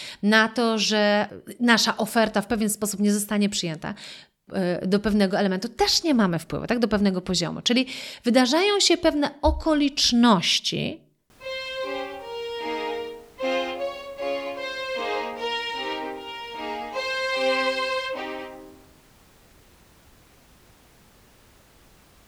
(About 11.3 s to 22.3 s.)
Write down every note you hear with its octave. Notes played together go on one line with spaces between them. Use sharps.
C5
C#4 G4
A#4
A#3 D#4 G#4
C4 F4 G#4 C5
C#5
C#4 F4 G#4 C#5
C5
A#3 D#4 G#4
A#4
C4 D#4 G4
A#4
A#3 D#4 G#4
C5
C4 G4
C4 D#4 G4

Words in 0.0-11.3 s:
Na to, że nasza oferta w pewien sposób nie zostanie przyjęta, E, do pewnego elementu też nie mamy wpływu, tak, do pewnego poziomu. Czyli wydarzają się pewne okoliczności